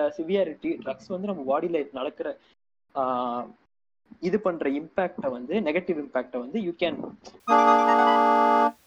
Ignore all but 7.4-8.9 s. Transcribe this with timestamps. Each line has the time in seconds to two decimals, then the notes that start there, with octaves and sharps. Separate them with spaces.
7.48 A#3 D4 G#4 D#6
7.58 D6
7.67 D#6
7.78 D6
7.88 A#5
7.98 F#5
8.07 B5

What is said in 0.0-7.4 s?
சிவியாரிட்டி ட்ரக்ஸ் வந்து நம்ம பாடியில நடக்கிற இது பண்ற இம்பாக்டை வந்து நெகட்டிவ் இம்பாக்டை வந்து யூ கேன்